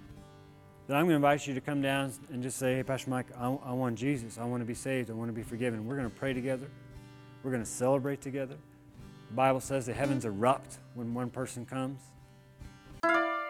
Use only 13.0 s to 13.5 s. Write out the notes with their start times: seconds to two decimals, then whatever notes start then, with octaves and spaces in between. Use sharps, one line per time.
13.03 E4
13.09 F5
13.14 D5